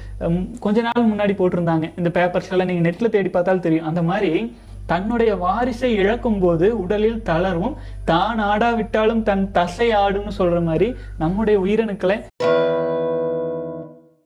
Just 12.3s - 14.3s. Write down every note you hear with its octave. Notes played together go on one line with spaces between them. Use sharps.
E2 D#3 B4